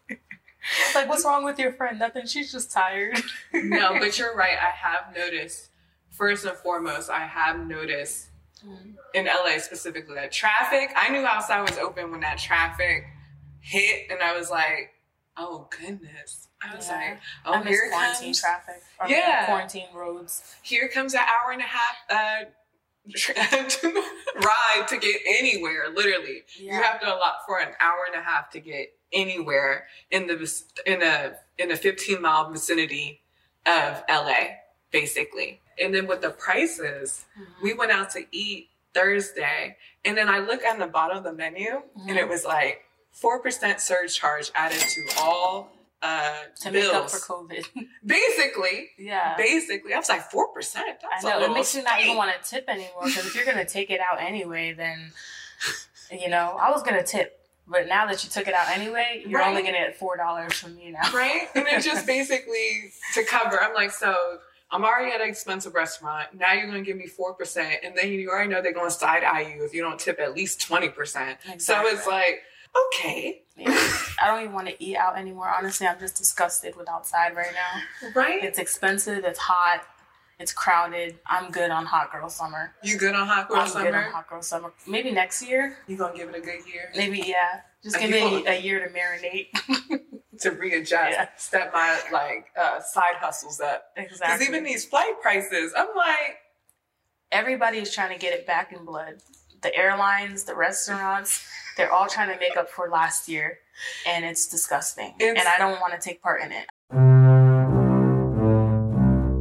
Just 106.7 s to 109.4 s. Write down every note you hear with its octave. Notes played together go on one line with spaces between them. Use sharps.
C3
C2
A2
C2